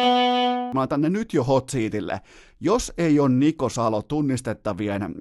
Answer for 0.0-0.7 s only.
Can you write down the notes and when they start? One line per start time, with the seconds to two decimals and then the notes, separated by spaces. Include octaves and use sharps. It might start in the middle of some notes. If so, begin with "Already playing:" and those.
Already playing: B3